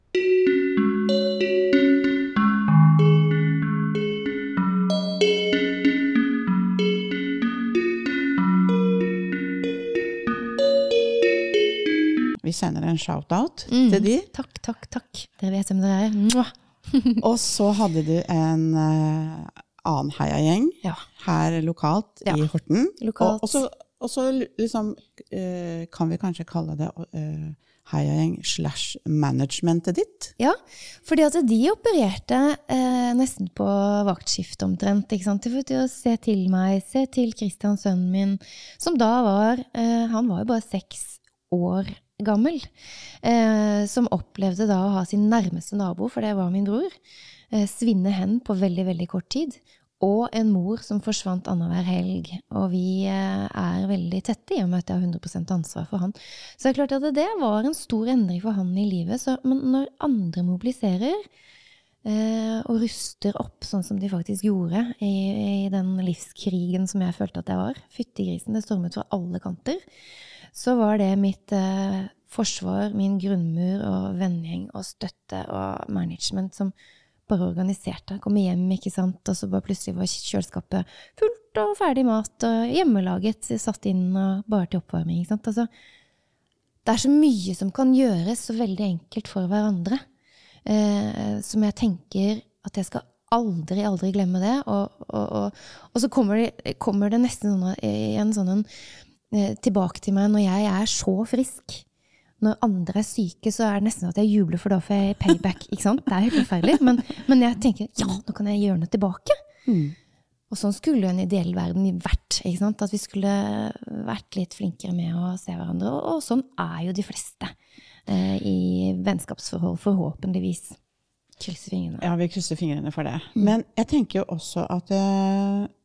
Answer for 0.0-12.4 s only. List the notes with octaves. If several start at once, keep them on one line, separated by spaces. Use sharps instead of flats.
F#4
C#4
G#3
C#5
F#4
C#4
C#4
G#3
D#3
G#4
C#4
G#3
G#4
C#4
F#3
D#5
G#4
C#4
C#4
A#3
F#3
G#4
C#4
A#3
F4
C#4
F#3
A#4
F4
C#4
A#4
F4
A#3
C#5
A#4
F4
G#4
D#4
B3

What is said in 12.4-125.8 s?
Vi sender en shout-out Mm. til de. Takk, takk, takk. Dere vet hvem dere er. Og så hadde du en eh, annen heiagjeng Ja. her lokalt Ja. i Horten. Lokalt. Og, så, liksom eh, kan vi kanskje kalle det uh, heiagjeng slash managementet ditt. Ja, fordi at de opererte eh, nesten på vaktskift omtrent. ikke sant? For å se til meg, se til Christian, sønnen min, som da var eh, Han var jo bare seks år gammel. Eh, som opplevde da å ha sin nærmeste nabo, for det var min bror, eh, svinne hen på veldig, veldig kort tid. Og en mor som forsvant annenhver helg. Og vi eh, er veldig tette i og med at jeg har 100% ansvar for han. Så det er klart at det var en stor endring for han i livet. Så, men når andre mobiliserer eh, og ruster opp sånn som de faktisk gjorde i, i den livskrigen som jeg følte at jeg var, fyttegrisen, det stormet fra alle kanter, så var det mitt eh, forsvar, min grunnmur og vennegjeng og støtte og management som bare organiserte. Komme hjem, ikke sant, og så bare plutselig var kjøleskapet fullt og ferdig mat og hjemmelaget, satt inn og bare til oppvarming, ikke sant. Altså, det er så mye som kan gjøres så veldig enkelt for hverandre, eh, som jeg tenker at jeg skal aldri, aldri glemme det. Og, og, og, og så kommer det, kommer det nesten sånn, en sånn en, eh, tilbake til meg når jeg er så frisk. Når andre er syke, så er det nesten at jeg jubler, for da får jeg payback. ikke sant? Det er helt forferdelig. Men, men jeg tenker ja, nå kan jeg gjøre noe tilbake. Og sånn skulle en ideell verden vært. ikke sant? At vi skulle vært litt flinkere med å se hverandre. Og, og sånn er jo de fleste eh, i vennskapsforhold, forhåpentligvis. Krysser fingrene. Ja, vi krysser fingrene for det. Men jeg tenker jo også at eh,